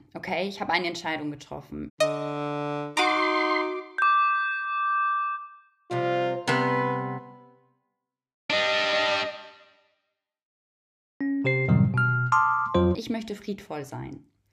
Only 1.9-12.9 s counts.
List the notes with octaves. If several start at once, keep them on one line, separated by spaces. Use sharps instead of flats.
D3 D#5
D#4 F#4 A#5 C6 D6 D#7
D6 G6
C3 F3 G3 F4
C3 G3 B3 B4
G3 D4 D#5
C#4
C3 G4 C5 C7
F#2 A2 C3 D#3 F#3 G3
B2 F6
A5 C6 D6 D#6 F6
F2 F#3 F4 C5